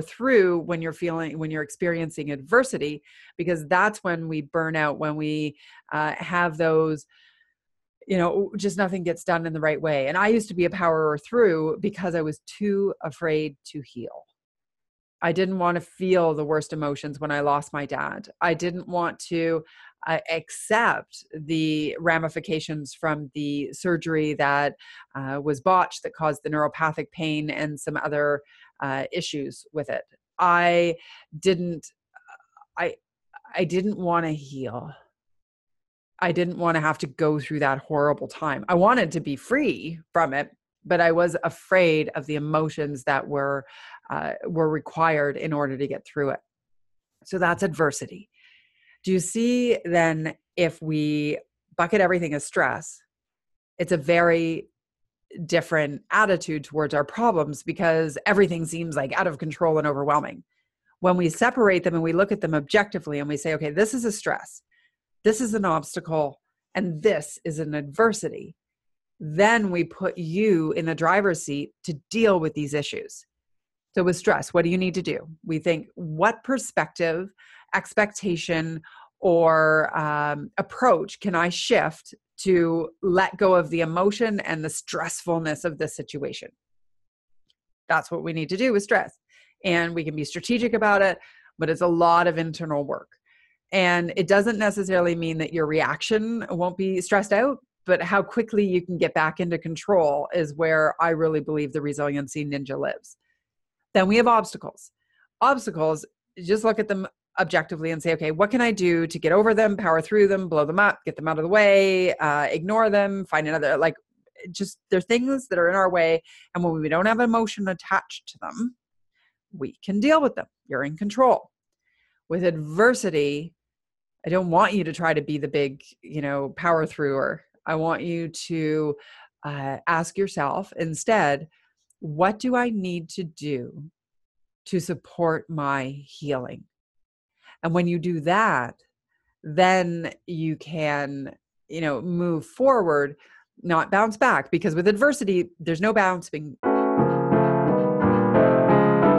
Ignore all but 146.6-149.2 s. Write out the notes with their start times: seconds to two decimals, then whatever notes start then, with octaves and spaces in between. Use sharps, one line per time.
146.63 A3 C#4 F#4 B4
146.97 C#3 F3 A#3
147.31 C#3 F3 A3
147.65 D#3 G3 B3 D#4
148.00 A#2 G3 B3 D4
148.34 C3 F3 A3 C4 D#4
148.68 C#3 F3 G#3
149.02 D3 G3 B3 E4 A4